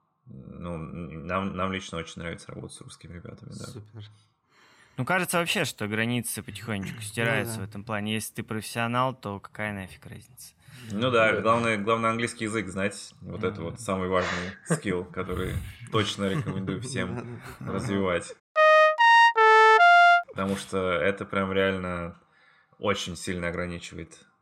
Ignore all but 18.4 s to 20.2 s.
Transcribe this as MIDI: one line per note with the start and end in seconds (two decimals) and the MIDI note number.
18.57 18.91 75
18.99 19.28 82
19.37 19.76 69
19.79 20.17 77